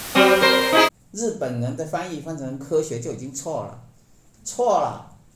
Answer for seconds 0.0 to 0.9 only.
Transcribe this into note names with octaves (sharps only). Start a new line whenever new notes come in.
F#3 G3 C4
A#4 C5
D#4 E4 G#4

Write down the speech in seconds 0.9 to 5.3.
日本人的翻译翻成科学就已经错了，错了，